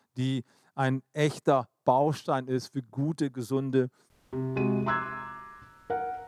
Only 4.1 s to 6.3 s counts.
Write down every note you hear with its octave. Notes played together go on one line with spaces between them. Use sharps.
C3
C3 G#3 F#4 D#7
A#5 C6 D6 E6 F#6 G#6
A#4 F#5